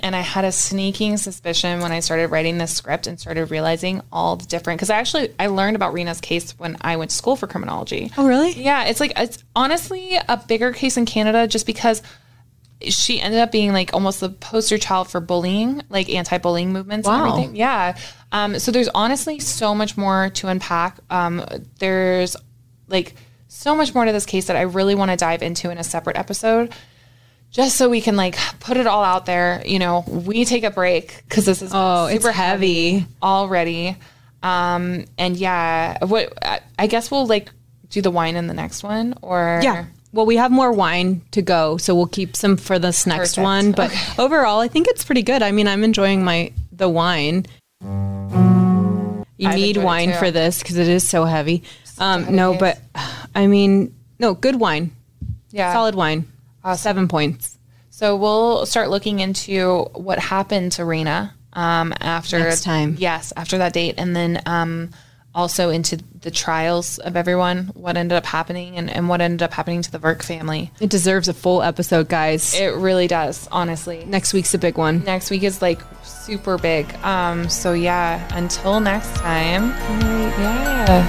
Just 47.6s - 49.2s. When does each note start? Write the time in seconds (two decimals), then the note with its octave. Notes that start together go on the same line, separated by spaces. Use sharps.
47.83 G2
48.30 A#2 F#3
48.69 G#2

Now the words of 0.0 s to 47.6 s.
And I had a sneaking suspicion when I started writing this script and started realizing all the different because I actually I learned about Reena's case when I went to school for criminology. Oh, really? Yeah. It's like it's honestly a bigger case in Canada just because she ended up being like almost the poster child for bullying, like anti-bullying movements Wow. and everything. Yeah. Um, so there's honestly so much more to unpack. Um, there's like so much more to this case that I really want to dive into in a separate episode. Just so we can like put it all out there, you know, we take a break because this is Oh, it's heavy. already. Um, and yeah, what I, guess we'll like do the wine in the next one, or Yeah. Well, we have more wine to go, so we'll keep some for this next Perfect. one. But overall, I think it's pretty good. I mean, I'm enjoying my the wine.